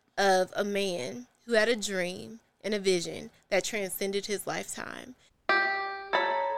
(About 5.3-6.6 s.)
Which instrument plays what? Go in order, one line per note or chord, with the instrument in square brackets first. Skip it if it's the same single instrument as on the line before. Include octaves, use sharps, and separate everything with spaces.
[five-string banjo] G4
[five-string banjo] A4 B5 [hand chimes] C#5 A#5 G#6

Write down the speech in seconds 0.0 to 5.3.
of a man who had a dream and a vision that transcended his lifetime,